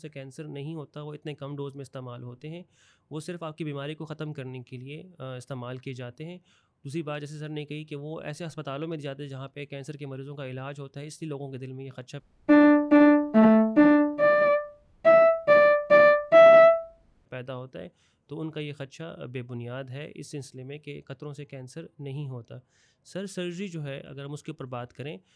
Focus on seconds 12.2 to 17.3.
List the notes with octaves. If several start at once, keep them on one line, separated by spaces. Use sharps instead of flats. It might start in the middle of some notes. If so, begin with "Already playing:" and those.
D4
D4
A3
D4
D5
E5
D5
D5
E5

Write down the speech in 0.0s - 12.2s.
سے کینسر نہیں ہوتا، وہ اتنے کم ڈوز میں استعمال ہوتے ہیں۔ وہ صرف آپ کی بیماری کو ختم کرنے کے لیے استعمال کیے جاتے ہیں۔ دوسری بات جیسے سر نے کہی کہ وہ ایسے اسپتالوں میں جاتے ہیں جہاں پہ کینسر کے مریضوں کا علاج ہوتا ہے، اس لیے لوگوں کے دل میں یہ خدشہ